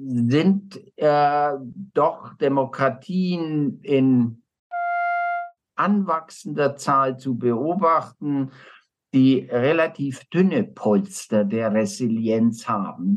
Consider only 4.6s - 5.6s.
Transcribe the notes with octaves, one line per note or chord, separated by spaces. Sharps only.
F5